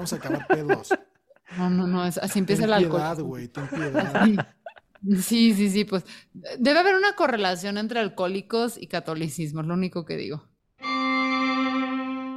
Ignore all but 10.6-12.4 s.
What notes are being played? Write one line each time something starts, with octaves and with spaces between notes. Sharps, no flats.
C4 D6 C7